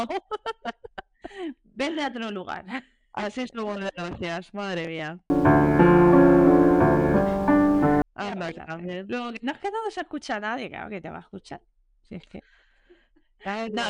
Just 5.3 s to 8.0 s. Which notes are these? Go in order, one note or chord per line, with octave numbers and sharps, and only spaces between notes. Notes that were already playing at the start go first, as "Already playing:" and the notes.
Already playing: D3 F3 C#4
D2
F3
C#4
D3
D2
G3
D4
D3